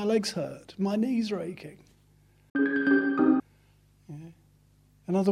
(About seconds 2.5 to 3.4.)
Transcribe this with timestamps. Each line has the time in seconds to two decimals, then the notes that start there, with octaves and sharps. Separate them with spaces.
2.55 C#4 G6
2.59 G#4
2.66 G#6
2.76 G6
2.87 C#4 G4 G6
3.18 C4 D#4 G4 D#6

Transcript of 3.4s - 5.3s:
Yeah? In other